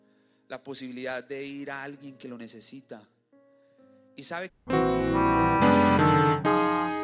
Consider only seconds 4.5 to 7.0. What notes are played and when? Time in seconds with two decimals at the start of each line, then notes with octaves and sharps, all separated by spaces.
4.70 A#1 E3 C4 F#4
5.14 G3
5.61 F#2 C#3 G#3 B3 D4
5.99 D3 D#3 A4
6.45 F3 D#4 G#4